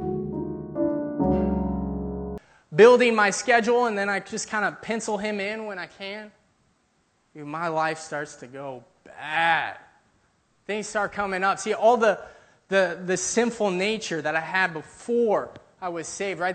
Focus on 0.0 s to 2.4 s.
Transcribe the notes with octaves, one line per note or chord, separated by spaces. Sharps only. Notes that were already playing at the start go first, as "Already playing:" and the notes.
Already playing: D#2 D3 F3 G#3 E4 F#4
D#4 F4
D4 E4
C#2 C#3 F#3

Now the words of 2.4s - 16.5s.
building my schedule, and then I just kind of pencil Him in when I can. Dude, my life starts to go bad. Things start coming up. See, all the, the, the sinful nature that I had before I was saved, right?